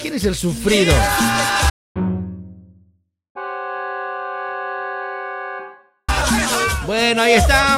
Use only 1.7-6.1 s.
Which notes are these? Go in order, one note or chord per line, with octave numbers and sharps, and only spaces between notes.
F2 G#2 F#3
G4 C5 C#5 F#5 G#5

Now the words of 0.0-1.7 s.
¿Quién es el sufrido?